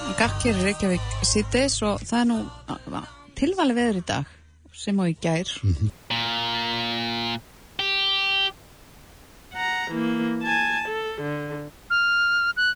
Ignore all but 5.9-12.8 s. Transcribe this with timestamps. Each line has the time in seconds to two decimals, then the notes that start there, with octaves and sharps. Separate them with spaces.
6.11 A#2
7.80 G4
9.53 F#5 A#5
9.91 E3 A#3
10.43 G#5 A5
10.89 A4
11.22 D3
11.90 F6
12.57 F#6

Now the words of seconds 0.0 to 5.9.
gakkir Reykjavík C-Days og það er nú tilvali veður í dag sem á í gær mm -hmm.